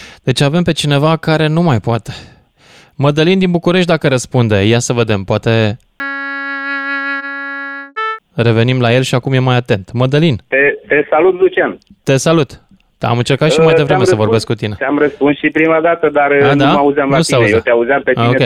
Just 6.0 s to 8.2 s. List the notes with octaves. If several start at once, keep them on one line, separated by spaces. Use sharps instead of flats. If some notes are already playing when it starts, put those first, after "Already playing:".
Already playing: C#4
C#4
A4